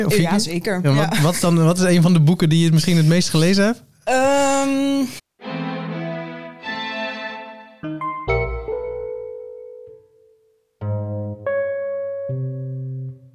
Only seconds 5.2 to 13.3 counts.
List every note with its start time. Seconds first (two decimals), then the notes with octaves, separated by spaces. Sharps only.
5.42 E3 G#3 A3 B3 C4
5.89 B3 E4
6.63 A3 C4 E5 A5
7.83 D#3 D#4
8.01 C6
8.27 A#1 G4 A#4 E5 C#7
8.68 A4 B4
10.81 G#2
11.46 C#5
12.29 C3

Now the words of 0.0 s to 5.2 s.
Of vier ja, keer? zeker. Ja, Ja. wat, wat, is dan, wat is een van de boeken die je misschien het meest gelezen hebt? Ehm,